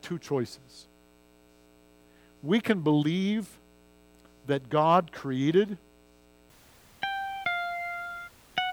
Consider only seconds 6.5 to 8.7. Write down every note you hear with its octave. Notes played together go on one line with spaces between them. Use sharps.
G5
F5
F#5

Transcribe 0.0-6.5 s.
two choices. We can believe that God created,